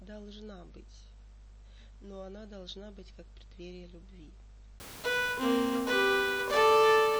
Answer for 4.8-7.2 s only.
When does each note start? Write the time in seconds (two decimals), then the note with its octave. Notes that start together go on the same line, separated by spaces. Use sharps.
5.03 B4
5.39 A#3 C4
5.87 G4 B4
6.49 A4 D5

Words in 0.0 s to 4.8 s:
должна быть, но она должна быть как преддверие любви